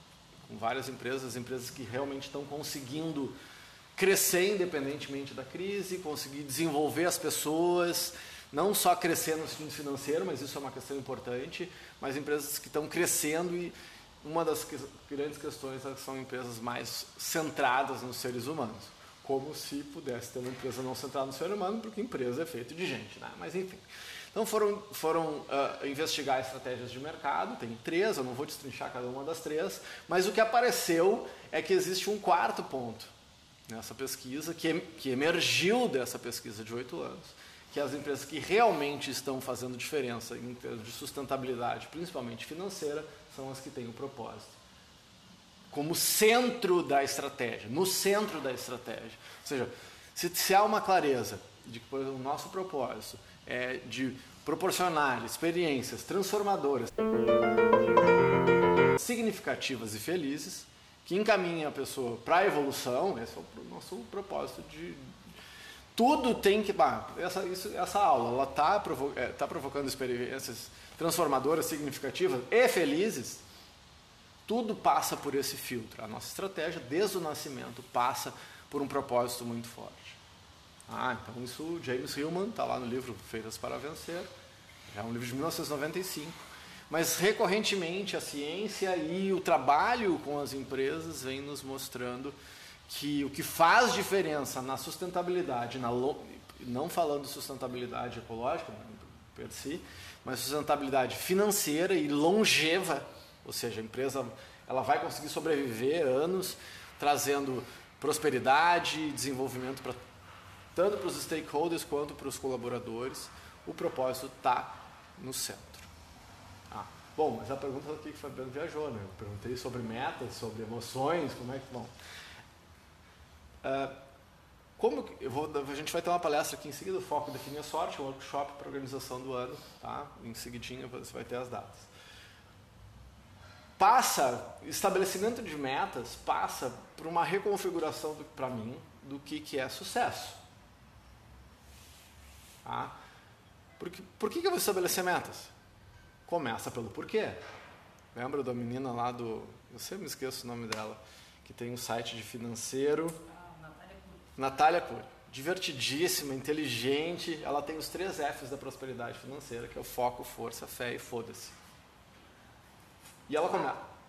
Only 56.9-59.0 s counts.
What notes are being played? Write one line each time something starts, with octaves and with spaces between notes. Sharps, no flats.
A3
A#2
A#2 D5
A3 F5
A3 A#4
A#2 C5
F3 A#4
C5
F2 A#4
C3
F2
F3 A#4
F2 A4
C3 A#4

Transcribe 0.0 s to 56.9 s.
com várias empresas, empresas que realmente estão conseguindo crescer independentemente da crise, conseguir desenvolver as pessoas, não só crescer no sentido financeiro, mas isso é uma questão importante, mas empresas que estão crescendo e uma das grandes questões é que são empresas mais centradas nos seres humanos. Como se pudesse ter uma empresa não centrada no ser humano, porque empresa é feita de gente, né? Mas enfim. Então foram, foram uh, investigar estratégias de mercado, tem três, eu não vou destrinchar cada uma das três, mas o que apareceu é que existe um quarto ponto nessa pesquisa, que, que emergiu dessa pesquisa de oito anos, que as empresas que realmente estão fazendo diferença em termos de sustentabilidade, principalmente financeira, são as que têm o propósito. Como centro da estratégia, no centro da estratégia. Ou seja, se, se há uma clareza de que o nosso propósito é de proporcionar experiências transformadoras,